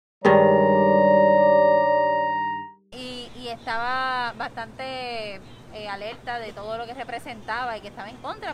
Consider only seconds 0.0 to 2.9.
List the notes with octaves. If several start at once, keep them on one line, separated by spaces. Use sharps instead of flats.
G2 D#3 G3 G#3 C#5 D5 A#5